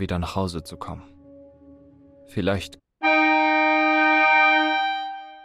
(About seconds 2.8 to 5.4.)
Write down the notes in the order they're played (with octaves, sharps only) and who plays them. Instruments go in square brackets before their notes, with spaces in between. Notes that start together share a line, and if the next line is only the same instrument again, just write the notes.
[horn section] D#4 [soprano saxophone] G5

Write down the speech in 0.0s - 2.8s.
wieder nach Hause zu kommen. Vielleicht